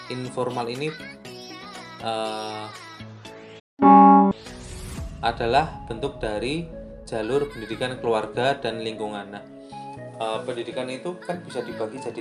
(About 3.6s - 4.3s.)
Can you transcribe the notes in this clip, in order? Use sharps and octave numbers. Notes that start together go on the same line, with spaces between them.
G3 C#4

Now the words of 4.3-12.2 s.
adalah bentuk dari jalur pendidikan keluarga dan lingkungan. Nah, uh, pendidikan itu kan bisa dibagi jadi